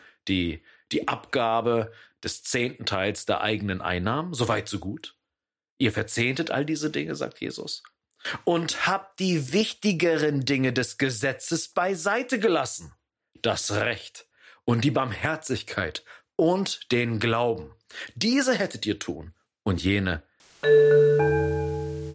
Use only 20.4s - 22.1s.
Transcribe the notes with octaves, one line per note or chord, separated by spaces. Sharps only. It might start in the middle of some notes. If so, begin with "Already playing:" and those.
D3 A4
D3
E2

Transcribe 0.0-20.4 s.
die, die Abgabe des zehnten Teils der eigenen Einnahmen, soweit so gut. Ihr verzehntet all diese Dinge, sagt Jesus, und habt die wichtigeren Dinge des Gesetzes beiseite gelassen. Das Recht und die Barmherzigkeit und den Glauben. Diese hättet ihr tun und jene